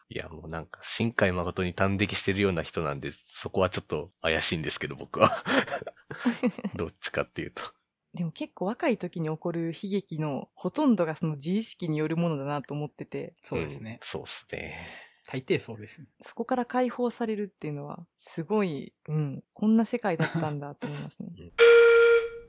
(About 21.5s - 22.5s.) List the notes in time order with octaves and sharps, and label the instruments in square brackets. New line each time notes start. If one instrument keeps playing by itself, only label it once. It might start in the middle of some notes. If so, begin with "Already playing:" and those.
[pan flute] A#4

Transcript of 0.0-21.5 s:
いや、もうなんか、深海誠に端的してるような人なんで、そこはちょっと怪しいんですけど、僕は。どっちかっていうと。でも結構若い時に起こる悲劇のほとんどがその自意識によるものだなと思ってて、そうですねん。そうですね。大抵そうですね。そこから解放されるっていうのは、すごい、うん、こんな世界だったんだと思いますね。